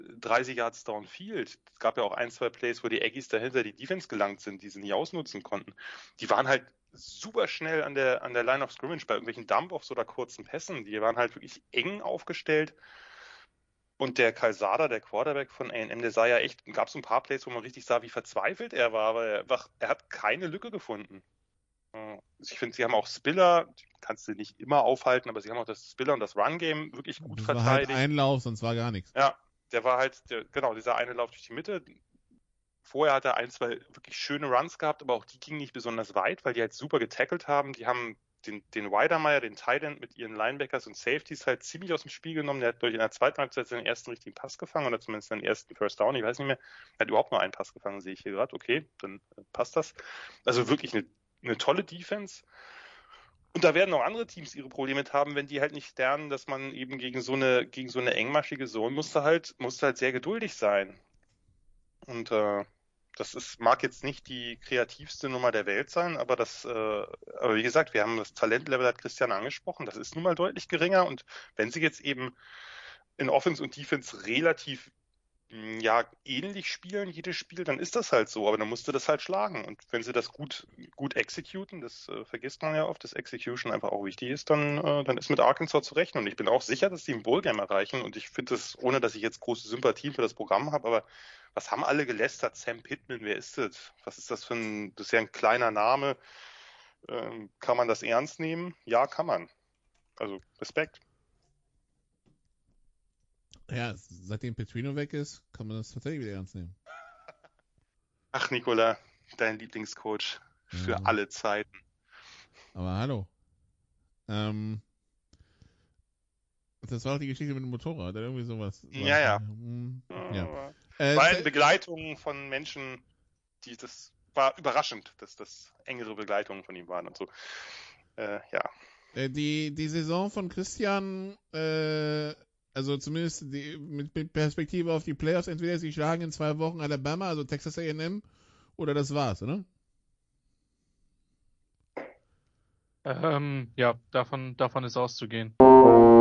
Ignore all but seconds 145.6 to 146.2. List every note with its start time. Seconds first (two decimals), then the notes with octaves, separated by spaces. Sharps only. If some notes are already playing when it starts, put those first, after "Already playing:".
Already playing: C3
145.84 A#2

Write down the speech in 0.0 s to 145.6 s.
30 Yards downfield. Es gab ja auch ein, zwei Plays, wo die Aggies dahinter die Defense gelangt sind, die sie nicht ausnutzen konnten. Die waren halt super schnell an der, an der Line of Scrimmage bei irgendwelchen Dump-Offs oder kurzen Pässen. Die waren halt wirklich eng aufgestellt und der Calzada, der Quarterback von A&M, der sah ja echt, gab es ein paar Plays, wo man richtig sah, wie verzweifelt er war, aber er, einfach, er hat keine Lücke gefunden. Äh, ich finde, sie haben auch Spiller, kannst du nicht immer aufhalten, aber sie haben auch das Spiller und das Run-Game wirklich gut das verteidigt. War halt ein Lauf, sonst war gar nichts. Ja, der war halt, der, genau, dieser eine Lauf durch die Mitte. Vorher hat er ein, zwei wirklich schöne Runs gehabt, aber auch die gingen nicht besonders weit, weil die halt super getackelt haben. Die haben den, den Weidermeier, den Tight mit ihren Linebackers und Safeties halt ziemlich aus dem Spiel genommen. Der hat durch in der zweiten Halbzeit seinen ersten richtigen Pass gefangen oder zumindest seinen ersten First Down. Ich weiß nicht mehr. Er hat überhaupt nur einen Pass gefangen, sehe ich hier gerade. Okay, dann äh, passt das. Also wirklich eine, eine tolle Defense. Und da werden auch andere Teams ihre Probleme mit haben, wenn die halt nicht lernen, dass man eben gegen so eine, gegen so eine engmaschige Zone musste halt, musste halt sehr geduldig sein. Und äh, das ist, mag jetzt nicht die kreativste Nummer der Welt sein, aber das, äh, aber wie gesagt, wir haben das Talentlevel, hat Christian angesprochen, das ist nun mal deutlich geringer und wenn sie jetzt eben in Offense und Defense relativ ja, ähnlich spielen, jedes Spiel, dann ist das halt so, aber dann musst du das halt schlagen. Und wenn sie das gut, gut exekuten, das äh, vergisst man ja oft, dass Execution einfach auch wichtig ist, dann, äh, dann ist mit Arkansas zu rechnen. Und ich bin auch sicher, dass die ein Bowl-Game erreichen. Und ich finde das, ohne dass ich jetzt große Sympathien für das Programm habe, aber was haben alle gelästert? Sam Pittman, wer ist das? Was ist das für ein, das ist ja ein kleiner Name. Ähm, kann man das ernst nehmen? Ja, kann man. Also Respekt. Ja, seitdem Petrino weg ist, kann man das tatsächlich wieder ernst nehmen. Ach, Nicola, dein Lieblingscoach für ja. alle Zeiten. Aber hallo. Ähm, das war auch die Geschichte mit dem Motorrad, oder irgendwie sowas. Ja, ja. Hm, ja. Äh, in Begleitung von Menschen, die das war überraschend, dass das engere Begleitungen von ihm waren und so. Äh, ja. Äh, die, die Saison von Christian, äh, also zumindest die, mit, Perspektive auf die Playoffs, entweder sie schlagen in zwei Wochen Alabama, also Texas AM, oder das war's, oder? Ähm, ja, davon, davon ist auszugehen.